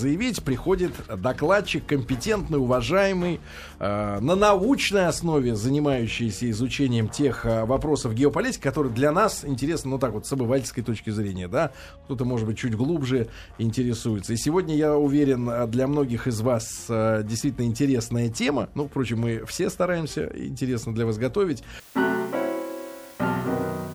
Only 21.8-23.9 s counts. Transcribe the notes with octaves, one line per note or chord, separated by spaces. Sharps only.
C3 F#3 A3 G4 A#5 F#6
C4 C#4 E4 F#4 C#5
B1 E2 C3 G4 A5 F6
F#2 C3 D#3 B3